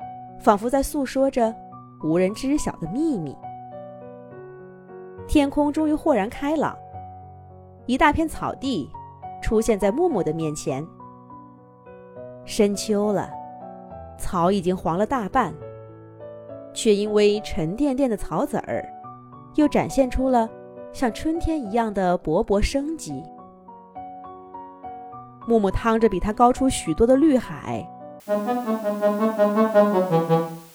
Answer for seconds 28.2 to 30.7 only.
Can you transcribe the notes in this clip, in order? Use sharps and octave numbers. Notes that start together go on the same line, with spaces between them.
G#3
B3
A3
G#3
G#3
A3
G#3
A3
G#3
F#3
E3
E3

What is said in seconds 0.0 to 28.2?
仿佛在诉说着无人知晓的秘密。天空终于豁然开朗，一大片草地出现在木木的面前。深秋了，草已经黄了大半，却因为沉甸甸的草籽儿，又展现出了像春天一样的勃勃生机。木木趟着比他高出许多的绿海。